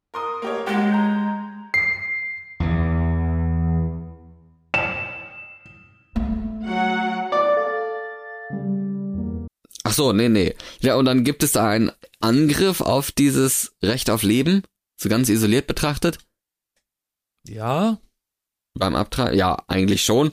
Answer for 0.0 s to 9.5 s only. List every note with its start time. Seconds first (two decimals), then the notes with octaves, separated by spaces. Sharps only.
0.14 A#4 C6 D#6
0.42 A#3 G4 C#5
0.67 G#3 G4 F#5
0.92 A#5 G6
1.74 C7
2.60 E2 E3
4.74 E7
6.16 A3
6.66 F#3 F#5
7.32 D5
7.57 A4 F5 A6
8.50 C#3 G3
9.14 E2 A#3